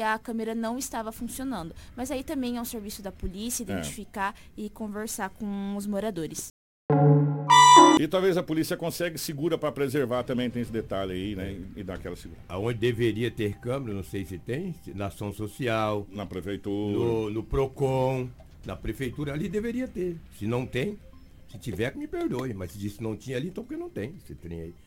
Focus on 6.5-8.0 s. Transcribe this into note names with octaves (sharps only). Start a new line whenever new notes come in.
D3 C#4
A#5 B5 D6
C#4 D#4 F4